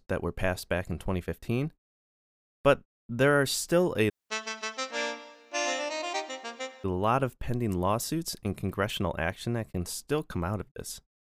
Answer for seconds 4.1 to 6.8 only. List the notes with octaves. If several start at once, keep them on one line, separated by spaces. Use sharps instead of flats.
A3
A3
A3
C4
A#3 D4
D4 F4
C4
D4
D#4
F4
D#4 G4
C4
A#3
C4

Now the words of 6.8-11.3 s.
lot of pending lawsuits and congressional action that can still come out of this.